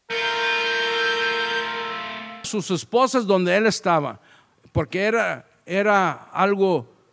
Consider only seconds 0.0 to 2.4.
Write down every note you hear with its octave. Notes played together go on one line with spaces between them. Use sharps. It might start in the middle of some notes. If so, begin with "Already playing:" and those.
A3 F4 A#4 G6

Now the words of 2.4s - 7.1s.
sus esposas donde él estaba, porque era, era algo